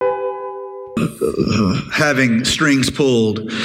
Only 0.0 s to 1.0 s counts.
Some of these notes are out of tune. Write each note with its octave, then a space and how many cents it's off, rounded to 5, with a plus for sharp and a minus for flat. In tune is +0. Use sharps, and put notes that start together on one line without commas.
G4 +0 B4 +30 G#5 +0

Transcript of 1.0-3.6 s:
uh, having strings pulled